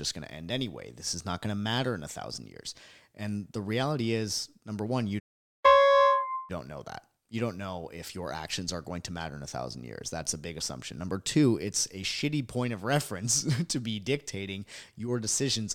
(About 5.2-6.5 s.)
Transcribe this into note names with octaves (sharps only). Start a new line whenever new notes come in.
C#5 C6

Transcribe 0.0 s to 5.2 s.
just going to end anyway. This is not going to matter in a thousand years. And the reality is, number one, you